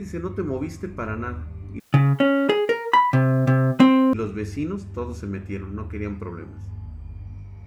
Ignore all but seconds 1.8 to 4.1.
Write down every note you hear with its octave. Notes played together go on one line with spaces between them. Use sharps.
C#3
C#4
G#4
A#4
B5
C3
C3
C4